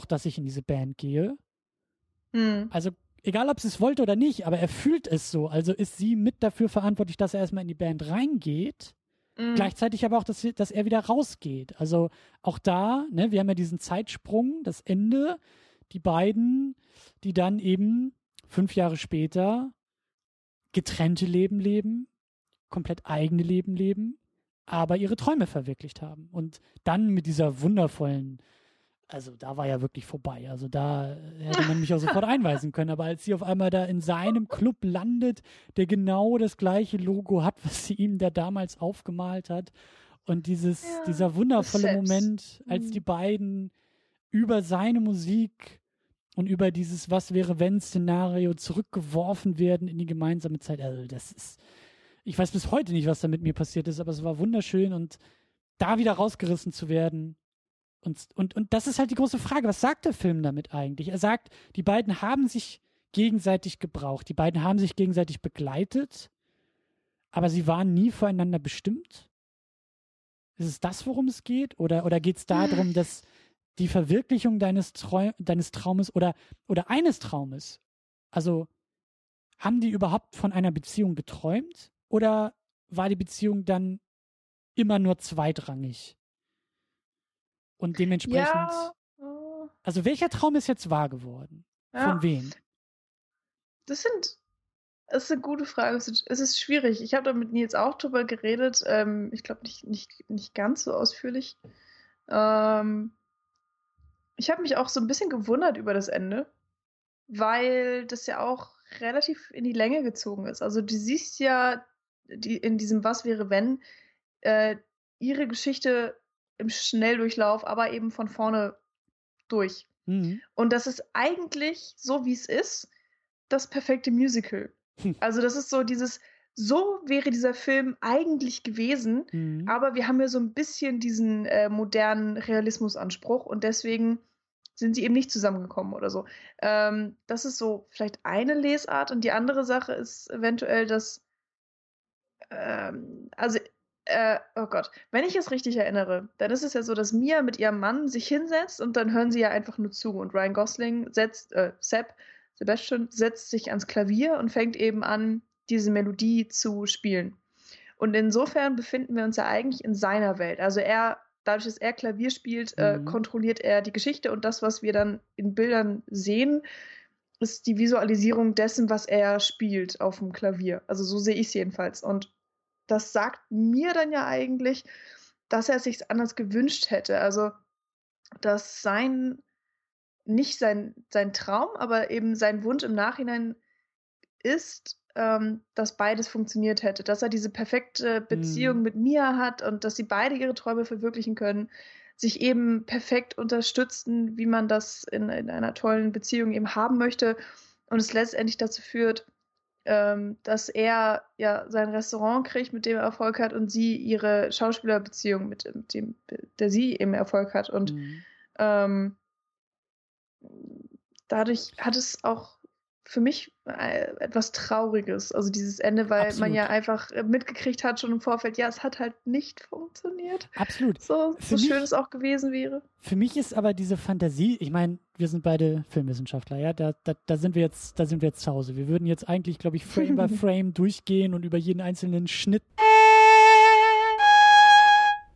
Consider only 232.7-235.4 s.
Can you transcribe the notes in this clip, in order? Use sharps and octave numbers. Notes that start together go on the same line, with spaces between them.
A4
G#5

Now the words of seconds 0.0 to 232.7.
dass ich in diese Band gehe. Mhm. Also egal, ob sie es wollte oder nicht, aber er fühlt es so. Also ist sie mit dafür verantwortlich, dass er erstmal in die Band reingeht. Mhm. Gleichzeitig aber auch, dass, dass er wieder rausgeht. Also auch da, ne, wir haben ja diesen Zeitsprung, das Ende die beiden, die dann eben fünf Jahre später getrennte Leben leben, komplett eigene Leben leben, aber ihre Träume verwirklicht haben und dann mit dieser wundervollen also da war ja wirklich vorbei. Also da hätte man mich auch sofort einweisen können. Aber als sie auf einmal da in seinem Club landet, der genau das gleiche Logo hat, was sie ihm da damals aufgemalt hat. Und dieses, ja, dieser wundervolle Moment, als mhm. die beiden über seine Musik und über dieses Was wäre wenn Szenario zurückgeworfen werden in die gemeinsame Zeit. Also das ist, ich weiß bis heute nicht, was da mit mir passiert ist, aber es war wunderschön und da wieder rausgerissen zu werden, und, und, und das ist halt die große Frage. Was sagt der Film damit eigentlich? Er sagt, die beiden haben sich gegenseitig gebraucht. Die beiden haben sich gegenseitig begleitet, aber sie waren nie voreinander bestimmt. Ist es das, worum es geht? Oder, oder geht es darum, dass die Verwirklichung deines, Trau deines Traumes oder, oder eines Traumes, also haben die überhaupt von einer Beziehung geträumt? Oder war die Beziehung dann immer nur zweitrangig? Und dementsprechend. Ja. Also welcher Traum ist jetzt wahr geworden? Ja. Von wem? Das sind. Das ist eine gute Frage. Es ist schwierig. Ich habe da mit Nils auch drüber geredet. Ähm, ich glaube nicht, nicht, nicht ganz so ausführlich. Ähm, ich habe mich auch so ein bisschen gewundert über das Ende, weil das ja auch relativ in die Länge gezogen ist. Also du siehst ja die, in diesem Was wäre wenn äh, ihre Geschichte im Schnelldurchlauf, aber eben von vorne durch. Mhm. Und das ist eigentlich, so wie es ist, das perfekte Musical. Hm. Also das ist so dieses, so wäre dieser Film eigentlich gewesen, mhm. aber wir haben ja so ein bisschen diesen äh, modernen Realismusanspruch und deswegen sind sie eben nicht zusammengekommen oder so. Ähm, das ist so vielleicht eine Lesart und die andere Sache ist eventuell, dass ähm, also äh, oh Gott, wenn ich es richtig erinnere, dann ist es ja so, dass Mia mit ihrem Mann sich hinsetzt und dann hören sie ja einfach nur zu und Ryan Gosling setzt, äh, Sepp, Sebastian setzt sich ans Klavier und fängt eben an, diese Melodie zu spielen. Und insofern befinden wir uns ja eigentlich in seiner Welt. Also er, dadurch, dass er Klavier spielt, äh, mhm. äh, kontrolliert er die Geschichte und das, was wir dann in Bildern sehen, ist die Visualisierung dessen, was er spielt auf dem Klavier. Also so sehe ich es jedenfalls. Und das sagt mir dann ja eigentlich, dass er sich anders gewünscht hätte. Also, dass sein, nicht sein, sein Traum, aber eben sein Wunsch im Nachhinein ist, ähm, dass beides funktioniert hätte, dass er diese perfekte Beziehung mhm. mit Mia hat und dass sie beide ihre Träume verwirklichen können, sich eben perfekt unterstützen, wie man das in, in einer tollen Beziehung eben haben möchte und es letztendlich dazu führt, ähm, dass er ja sein Restaurant kriegt, mit dem er Erfolg hat, und sie ihre Schauspielerbeziehung mit, mit dem, der sie eben Erfolg hat. Und mhm. ähm, dadurch hat es auch für mich äh, etwas Trauriges, also dieses Ende, weil Absolut. man ja einfach mitgekriegt hat schon im Vorfeld, ja, es hat halt nicht funktioniert. Absolut. So, so mich, schön es auch gewesen wäre. Für mich ist aber diese Fantasie, ich meine, wir sind beide Filmwissenschaftler, ja, da, da, da sind wir jetzt, da sind wir jetzt zu Hause. Wir würden jetzt eigentlich, glaube ich, Frame by Frame durchgehen und über jeden einzelnen Schnitt